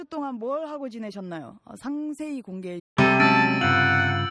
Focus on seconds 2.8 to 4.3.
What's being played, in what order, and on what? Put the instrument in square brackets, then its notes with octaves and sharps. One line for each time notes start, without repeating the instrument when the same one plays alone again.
[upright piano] C3 [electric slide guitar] G3 [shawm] A4
[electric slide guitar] F#3 G#3 C#4 [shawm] A5 [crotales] E6 A6 D7
[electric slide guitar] G2 C#3 F4 [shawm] F#5 [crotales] G6 F#7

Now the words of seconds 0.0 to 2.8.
주 동안 뭘 하고 지내셨나요? 어, 상세히 공개해